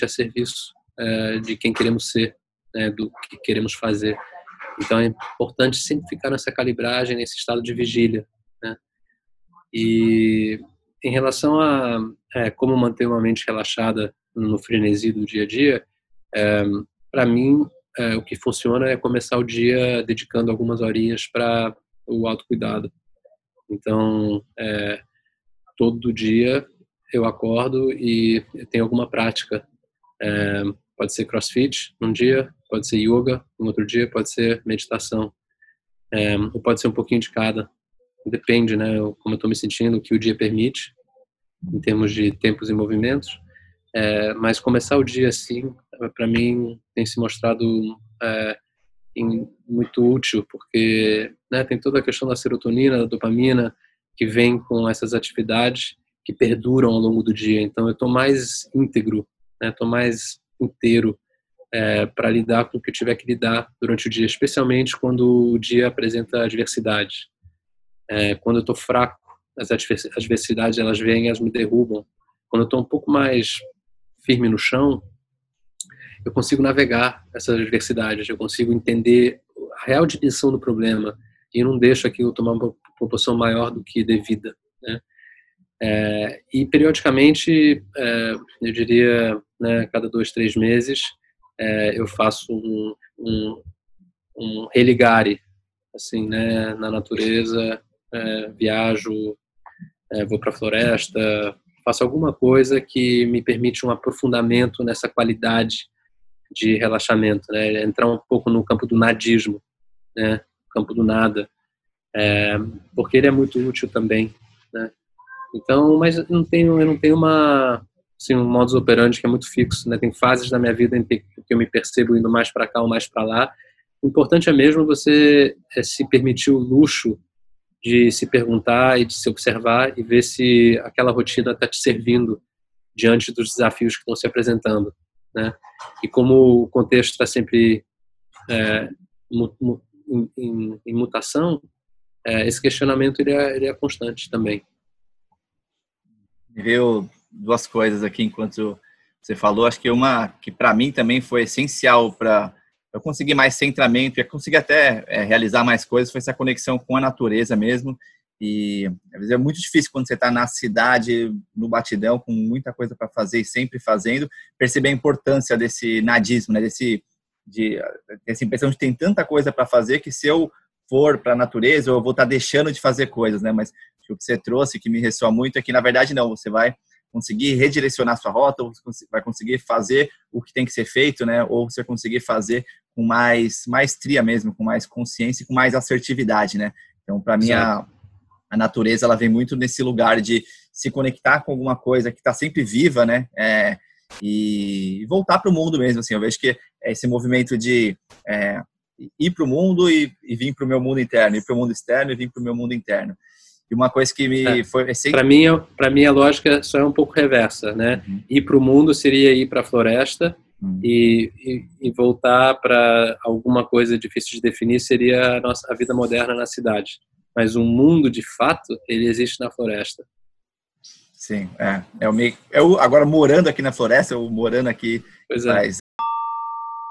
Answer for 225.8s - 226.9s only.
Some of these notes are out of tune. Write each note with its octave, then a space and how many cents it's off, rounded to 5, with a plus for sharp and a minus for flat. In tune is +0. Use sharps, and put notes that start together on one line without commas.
A#5 -35 D6 +0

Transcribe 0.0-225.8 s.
a serviço é, de quem queremos ser, né, do que queremos fazer. Então é importante sempre ficar nessa calibragem, nesse estado de vigília. Né? E em relação a é, como manter uma mente relaxada no frenesi do dia a dia, é, para mim é, o que funciona é começar o dia dedicando algumas horinhas para o autocuidado. Então, é, todo dia eu acordo e tenho alguma prática. Pode ser crossfit num dia, pode ser yoga no outro dia, pode ser meditação. Ou pode ser um pouquinho de cada. Depende, né? Como eu estou me sentindo, o que o dia permite, em termos de tempos e movimentos. É, mas começar o dia assim, para mim, tem se mostrado é, em, muito útil, porque né, tem toda a questão da serotonina, da dopamina, que vem com essas atividades que perduram ao longo do dia. Então, eu estou mais íntegro, estou né? mais inteiro é, para lidar com o que tiver que lidar durante o dia, especialmente quando o dia apresenta adversidade. É, quando eu estou fraco, as adversidades elas vêm e elas me derrubam. Quando eu estou um pouco mais firme no chão, eu consigo navegar essas adversidades, eu consigo entender a real dimensão do problema e não deixo aquilo tomar uma proporção maior do que devida. Né? É, e periodicamente, é, eu diria, né, cada dois, três meses, é, eu faço um, um, um religare, assim, né, na natureza, é, viajo, é, vou para a floresta, faço alguma coisa que me permite um aprofundamento nessa qualidade de relaxamento, né, entrar um pouco no campo do nadismo, né, campo do nada, é, porque ele é muito útil também, né, então, mas eu não tenho, eu não tenho uma, assim, um modus operandi que é muito fixo, né? Tem fases da minha vida em que eu me percebo indo mais para cá ou mais para lá. O importante é mesmo você é, se permitir o luxo de se perguntar e de se observar e ver se aquela rotina está te servindo diante dos desafios que estão se apresentando, né? E como o contexto está sempre é, em, em, em, mutação, é, esse questionamento ele é, ele é constante também me veio duas coisas aqui enquanto você falou. Acho que uma que para mim também foi essencial para eu conseguir mais centramento e conseguir até é, realizar mais coisas foi essa conexão com a natureza mesmo. E às vezes é muito difícil quando você está na cidade, no batidão, com muita coisa para fazer e sempre fazendo, perceber a importância desse nadismo, né? Desse, de, dessa impressão de ter tanta coisa para fazer que se eu for para a natureza, eu vou estar tá deixando de fazer coisas, né? Mas o que você trouxe, que me ressoa muito, é que, na verdade, não, você vai conseguir redirecionar sua rota, ou você vai conseguir fazer o que tem que ser feito, né? Ou você conseguir fazer com mais maestria mesmo, com mais consciência e com mais assertividade, né? Então, para mim, a, a, natureza, ela vem muito nesse lugar de se conectar com alguma coisa que está sempre viva, né? É, e voltar para o mundo mesmo, assim. Eu vejo que é esse movimento de é, ir para o mundo e, e vir para o meu mundo interno, ir para o mundo externo e vir para o meu mundo interno. E uma coisa que me é. foi para mim, para mim a lógica só é um pouco reversa, né? Uhum. Ir para o mundo seria ir para a floresta uhum. e, e, e, voltar para alguma coisa difícil de definir seria a nossa a vida moderna na cidade. Mas o mundo de fato ele existe na floresta. Sim, é. Eu, me, eu agora morando aqui na floresta, eu morando aqui pois é. faz